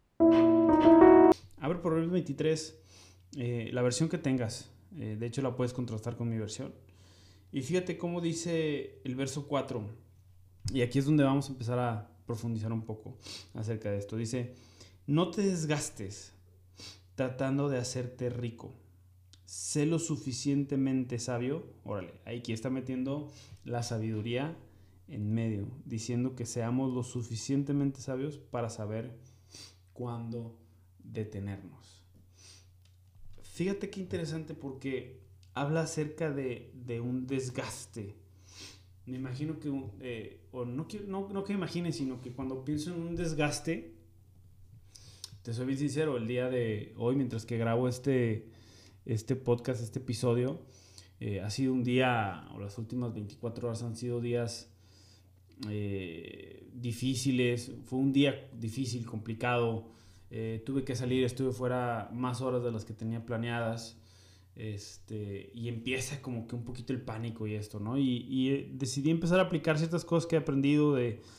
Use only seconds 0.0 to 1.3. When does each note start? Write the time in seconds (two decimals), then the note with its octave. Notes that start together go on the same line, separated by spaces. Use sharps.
0.20 A#2 E4
0.69 A#2 D#4
0.85 E4
1.01 F#4